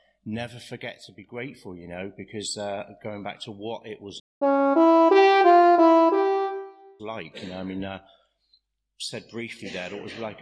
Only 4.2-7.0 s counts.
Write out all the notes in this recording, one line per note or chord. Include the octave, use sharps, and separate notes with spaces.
C#4
E4
G4
F4
E4
G4